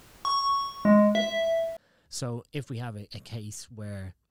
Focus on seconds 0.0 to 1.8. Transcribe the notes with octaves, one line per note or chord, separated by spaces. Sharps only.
C#6
G#3
E5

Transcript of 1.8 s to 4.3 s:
So if we have a, a case where